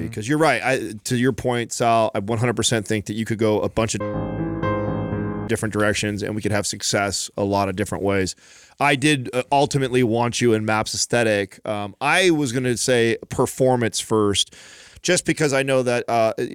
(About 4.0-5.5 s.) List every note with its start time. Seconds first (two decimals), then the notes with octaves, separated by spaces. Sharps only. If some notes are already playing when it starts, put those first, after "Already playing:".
Already playing: G#2 C5
4.13 A1
4.38 E3
4.63 G#2 C5
4.87 A1
5.12 G#2